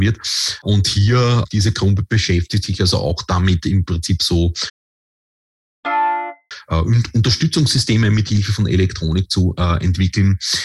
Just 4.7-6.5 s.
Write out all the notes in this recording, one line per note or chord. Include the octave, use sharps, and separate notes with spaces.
D4 F4 E6